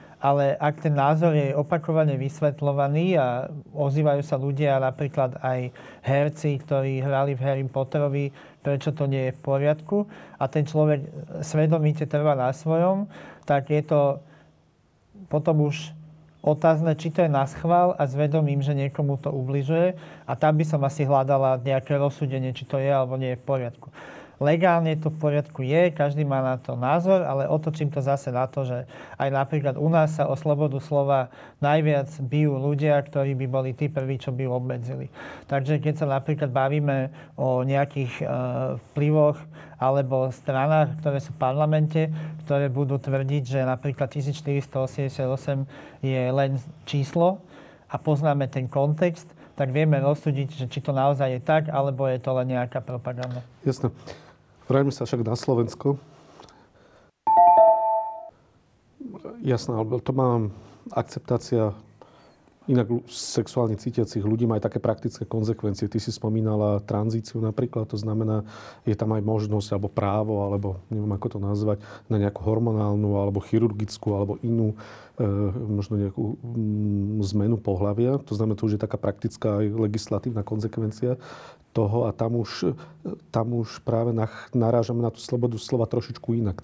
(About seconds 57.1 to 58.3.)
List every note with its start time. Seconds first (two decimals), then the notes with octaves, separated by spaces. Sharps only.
57.27 A5
57.37 F5
57.47 A5
57.57 E5
57.67 A5